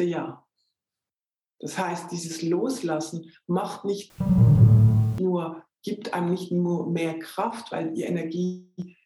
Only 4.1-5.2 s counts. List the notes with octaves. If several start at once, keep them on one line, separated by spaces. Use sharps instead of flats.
G3
F#3
A#2
D3
A2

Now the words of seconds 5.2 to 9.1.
nur, gibt einem nicht nur mehr Kraft, weil die Energie